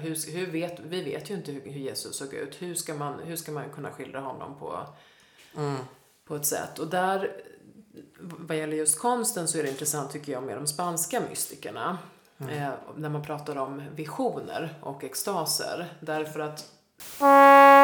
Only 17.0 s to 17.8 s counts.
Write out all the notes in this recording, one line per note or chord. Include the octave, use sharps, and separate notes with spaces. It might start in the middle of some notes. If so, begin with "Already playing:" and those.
C#4